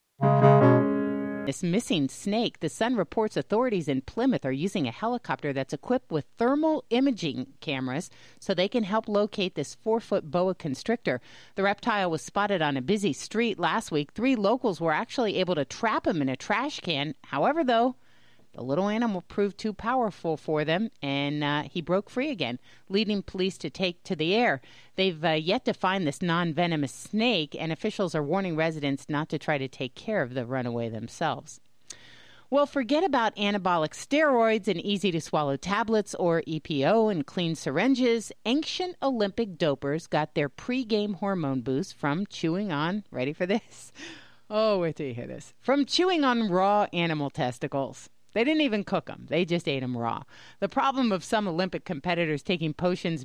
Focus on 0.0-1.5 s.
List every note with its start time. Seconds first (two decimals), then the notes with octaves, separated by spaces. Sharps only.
0.22 C#3 G#3
0.41 C#3 G#3
0.61 B2 C#4